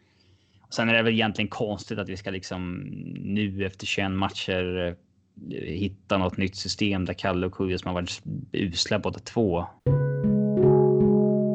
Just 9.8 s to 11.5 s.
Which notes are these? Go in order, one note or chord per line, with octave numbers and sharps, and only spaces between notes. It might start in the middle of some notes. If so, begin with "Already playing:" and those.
C#3 B4
G#3
F#4
C#3 G#4
G#3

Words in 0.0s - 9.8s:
Och sen är det väl egentligen konstigt att vi ska liksom nu efter 21 matcher eh, hitta något nytt system där Kalle och Kujus som har varit usla båda två.